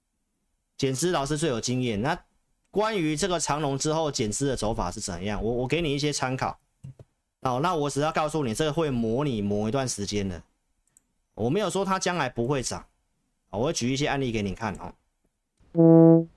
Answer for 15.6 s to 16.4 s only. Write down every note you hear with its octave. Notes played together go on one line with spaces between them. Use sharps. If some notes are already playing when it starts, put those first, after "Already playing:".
E3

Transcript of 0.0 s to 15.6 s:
减资老师最有经验，那。关于这个长龙之后减资的走法是怎样？我我给你一些参考。哦，那我只要告诉你，这个会模拟磨一段时间的。我没有说它将来不会涨。我会举一些案例给你看哦。